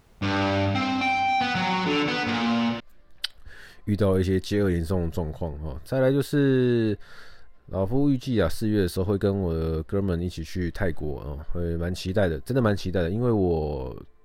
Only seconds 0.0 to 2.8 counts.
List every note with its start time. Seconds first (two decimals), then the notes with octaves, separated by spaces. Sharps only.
0.22 G2
0.75 C4
1.01 G5
1.41 B3
1.55 F#3
1.86 D3
2.07 B3
2.27 A#2